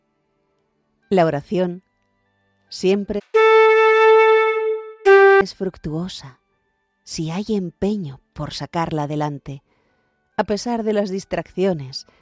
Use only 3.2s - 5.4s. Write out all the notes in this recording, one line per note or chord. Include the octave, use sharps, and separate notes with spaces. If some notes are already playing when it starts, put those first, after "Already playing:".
A4
G4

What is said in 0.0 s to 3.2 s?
La oración siempre